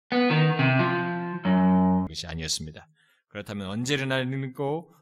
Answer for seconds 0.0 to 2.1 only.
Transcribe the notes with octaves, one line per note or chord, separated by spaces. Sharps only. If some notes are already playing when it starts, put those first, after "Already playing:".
B3
D#3
C3
F3
F#2